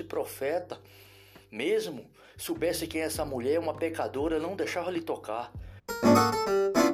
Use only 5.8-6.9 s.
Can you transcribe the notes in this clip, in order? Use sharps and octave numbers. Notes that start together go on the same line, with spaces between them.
A#4
A#1 G#2 C#4 D4
A#3 A4 F#5 C#6 D#6
A4
G3
E3 B3 C#4 D4 E4 F4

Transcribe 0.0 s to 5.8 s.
profeta, mesmo soubesse quem é essa mulher, uma pecadora, não deixava lhe tocar.